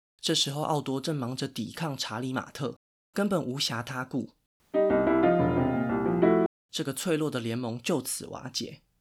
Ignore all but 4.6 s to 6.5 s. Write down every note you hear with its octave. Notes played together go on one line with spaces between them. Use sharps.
G3 D#4
C2 D#4
C2 E4
F3 D#4 F4
E1
C3
A#2
C2
F3
A3 E4 F#4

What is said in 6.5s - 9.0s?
这个脆弱的联盟就此瓦解。